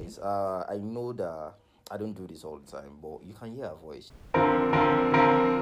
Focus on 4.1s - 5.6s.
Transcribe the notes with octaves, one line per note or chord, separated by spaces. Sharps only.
D3 F3 C4 A#4
D3 F3 C4 A#4
D3 F3 C4 A#4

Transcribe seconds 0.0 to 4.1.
guys. Uh, I know that I don't do this all the time, but you can hear her voice.